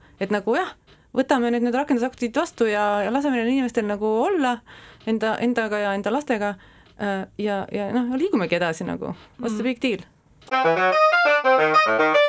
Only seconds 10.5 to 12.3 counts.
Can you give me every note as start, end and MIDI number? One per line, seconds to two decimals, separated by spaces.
10.52 10.61 60
10.64 10.72 52
10.77 10.88 54
10.92 11.10 75
11.12 11.22 77
11.26 11.37 62
11.44 11.58 60
11.58 11.71 51
11.74 11.86 75
11.86 11.98 45
11.99 12.11 51
12.14 12.25 74